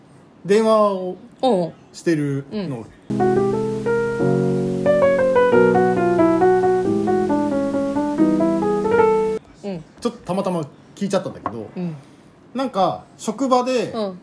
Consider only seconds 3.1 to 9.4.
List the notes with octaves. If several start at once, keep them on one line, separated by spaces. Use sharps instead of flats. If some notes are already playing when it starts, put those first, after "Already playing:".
Already playing: C3 E3 G#3
F#4
G4
A4
A#4
C#3 F#3 A#3
D5
C#5
C5
B4
B2 F#3 B3 A#4
F#4
F4
E4
F#4
F#4
A2 E3 G#3 G4
F#4
D4
C#4
C#4
D4
E3 G3 B3 D#4
E4
G#4
A4
A#4
A4